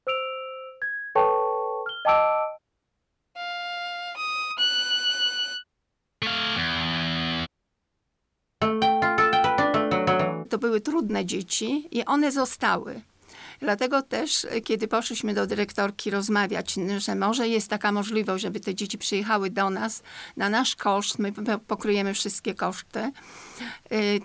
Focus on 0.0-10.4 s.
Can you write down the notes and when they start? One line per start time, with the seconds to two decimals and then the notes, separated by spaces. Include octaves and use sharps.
0.07 C5 E6 D7 F7
0.82 G#6
1.15 A4 B4 C#5 G5 A5 C#6
1.86 F6 G7
2.05 D#5 G5 A5 D6 E6 D7
3.37 F5
4.16 D#6
4.58 F#6
6.22 A3 F5
6.55 E2
8.62 A3
8.82 G5
9.02 F4
9.18 A4
9.33 G5
9.44 B4
9.58 D4
9.74 A3
9.91 F#3
10.07 F#3
10.19 E3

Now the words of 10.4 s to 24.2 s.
to były trudne dzieci i one zostały. Dlatego też, e, kiedy poszliśmy do dyrektorki rozmawiać, że może jest taka możliwość, żeby te dzieci przyjechały do nas na nasz koszt, my pokryjemy wszystkie koszty, e,